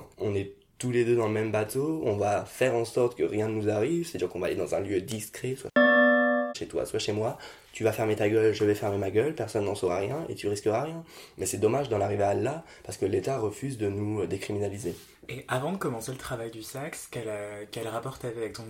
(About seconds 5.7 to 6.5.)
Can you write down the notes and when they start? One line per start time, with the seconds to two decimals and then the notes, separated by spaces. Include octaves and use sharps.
5.76 B3 D5 A6